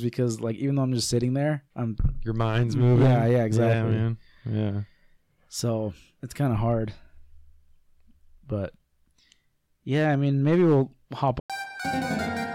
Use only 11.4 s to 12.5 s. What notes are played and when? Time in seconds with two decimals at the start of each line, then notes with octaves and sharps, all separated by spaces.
11.50 G5
11.80 F#5
11.85 C#4 G5
11.93 C4
12.02 B3 F#5
12.10 A3
12.19 A#3 F5
12.37 G5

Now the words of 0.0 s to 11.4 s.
because like even though I'm just sitting there, I'm Your mind's moving. Yeah, yeah, exactly. Yeah, man. Yeah. so it's kind of hard. But yeah, I mean maybe we'll hop